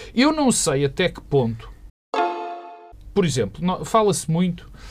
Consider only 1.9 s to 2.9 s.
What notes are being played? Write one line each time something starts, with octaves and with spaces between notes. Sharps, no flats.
F4 A4 C#5